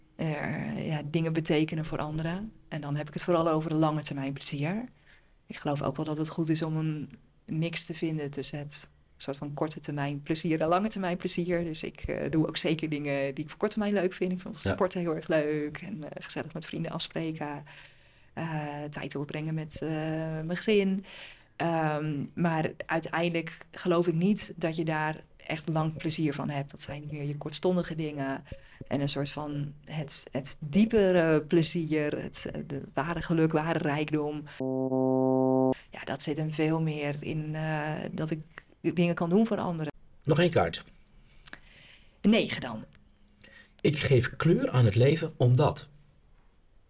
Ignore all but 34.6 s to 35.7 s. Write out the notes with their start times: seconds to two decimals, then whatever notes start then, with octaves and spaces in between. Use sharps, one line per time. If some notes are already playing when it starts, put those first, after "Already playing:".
Already playing: C3
34.91 C3